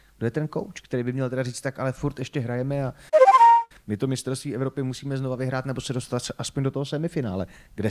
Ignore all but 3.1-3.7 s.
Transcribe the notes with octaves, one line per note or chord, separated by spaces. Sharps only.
D#5
C5
G5
C6
A#5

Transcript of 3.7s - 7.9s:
my to mistrovství Evropy musíme znova vyhrát nebo se dostat aspoň do toho semifinále, kde